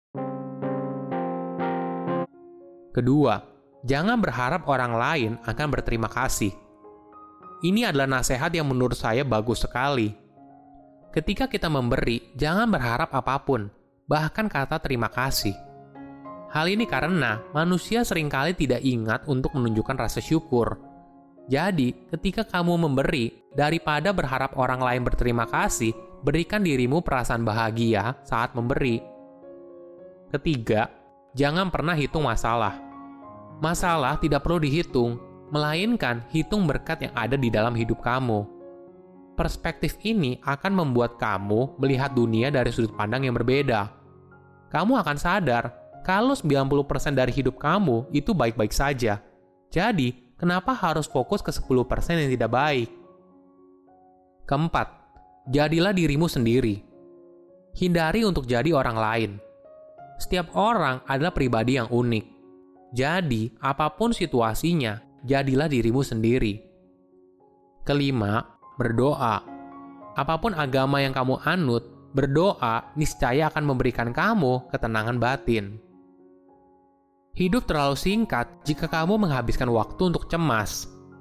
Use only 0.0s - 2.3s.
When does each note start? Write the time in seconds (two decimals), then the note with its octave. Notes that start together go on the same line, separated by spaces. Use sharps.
0.15 C#3 G3 C4
0.62 C#3 G3 C4
1.11 F3 C4 G4 A#4
1.59 F3 C4 G4 A#4
2.07 C#3 F3 C4 F4 C5